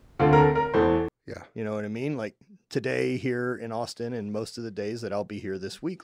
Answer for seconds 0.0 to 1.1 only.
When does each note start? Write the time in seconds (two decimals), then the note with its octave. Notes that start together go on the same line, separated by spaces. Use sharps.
0.19 D2 D3 A3 C4 F4
0.33 A#4
0.38 A4
0.55 A#4
0.74 E2 E3 A3 C5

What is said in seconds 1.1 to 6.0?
Yeah. You know what I mean? Like today here in Austin, and most of the days that I'll be here this week,